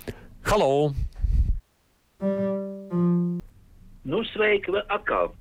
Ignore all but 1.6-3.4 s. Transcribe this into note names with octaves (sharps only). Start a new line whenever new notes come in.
G3
F3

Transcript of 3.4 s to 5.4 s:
Nu, sveiki, atkal!